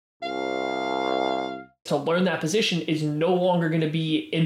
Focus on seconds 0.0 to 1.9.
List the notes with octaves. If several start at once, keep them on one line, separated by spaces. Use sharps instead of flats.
C2 F5